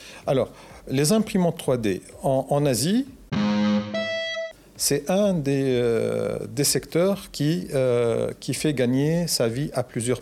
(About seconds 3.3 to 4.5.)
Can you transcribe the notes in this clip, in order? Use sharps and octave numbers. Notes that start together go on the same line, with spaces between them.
E2 G#2
E5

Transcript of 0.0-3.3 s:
Alors, les imprimantes 3D en, Asie,